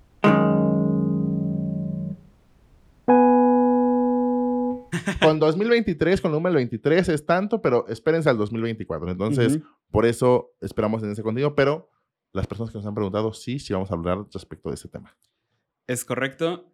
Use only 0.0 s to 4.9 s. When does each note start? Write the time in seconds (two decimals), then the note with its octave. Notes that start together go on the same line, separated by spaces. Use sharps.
0.24 F#2 D#3 G#3
3.08 B3 B4 G#5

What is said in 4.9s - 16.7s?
con 2023, con la UMA el 23 es tanto, pero espérense al 2024. Entonces, por eso esperamos en ese contenido, pero las personas que nos han preguntado, sí, sí vamos a hablar respecto de ese tema. Es correcto.